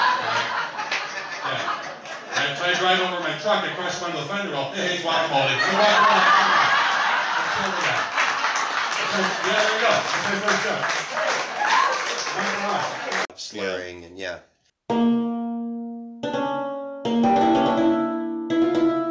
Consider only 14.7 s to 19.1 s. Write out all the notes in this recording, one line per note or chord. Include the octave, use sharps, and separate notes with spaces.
A#3
D4
C#4
A#3
G3
D4
E4
C#4
D4
E4
E4
F4
E4